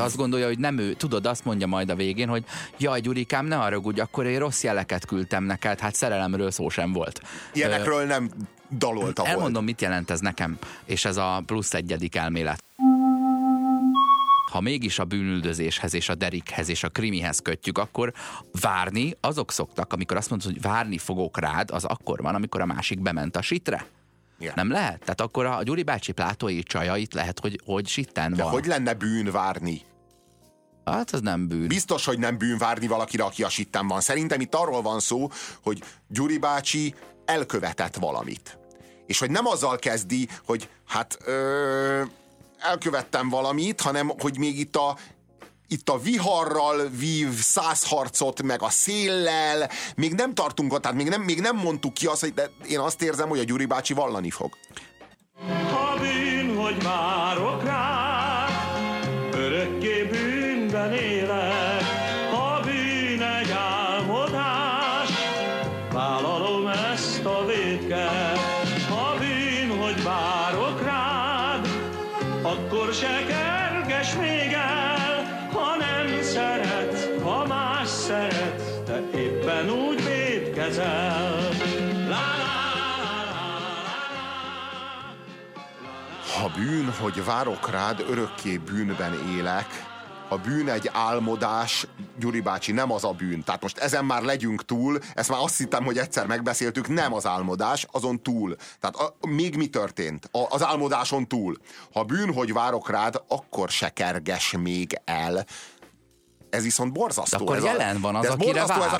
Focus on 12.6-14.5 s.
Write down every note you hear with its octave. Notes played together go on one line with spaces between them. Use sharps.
C4
C#6